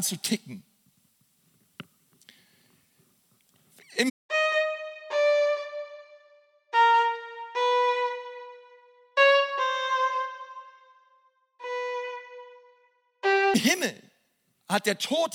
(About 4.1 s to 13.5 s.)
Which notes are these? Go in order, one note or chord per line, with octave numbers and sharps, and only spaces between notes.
D#5
D5
A#4
B4
C#5
C5
B4
G4